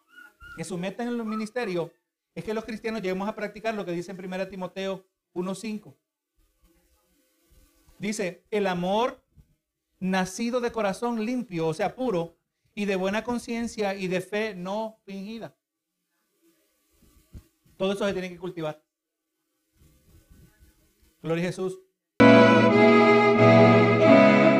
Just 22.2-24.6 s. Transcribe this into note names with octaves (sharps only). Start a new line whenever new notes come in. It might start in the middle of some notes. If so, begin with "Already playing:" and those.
Already playing: A#2 G#3 C#4 E4 B4
B2 A#3 E4 G#4
A#2 F#3 B3 E4 G#4
C#3 G#3 B3 E4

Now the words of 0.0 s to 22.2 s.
que su meta en el ministerio es que los cristianos lleguemos a practicar lo que dice en 1 Timoteo 1.5. Dice, el amor nacido de corazón limpio, o sea, puro, y de buena conciencia y de fe no fingida. Todo eso se tiene que cultivar. Gloria a Jesús.